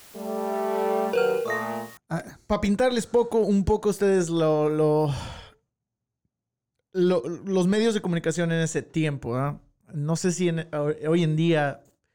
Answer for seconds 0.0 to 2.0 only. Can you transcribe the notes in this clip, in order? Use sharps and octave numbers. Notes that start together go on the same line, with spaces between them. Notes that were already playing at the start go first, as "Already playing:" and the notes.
G3 A3
D#2 F#3 G4 A#4 B4 F6
A#2 A3 C#6 D#6 A#6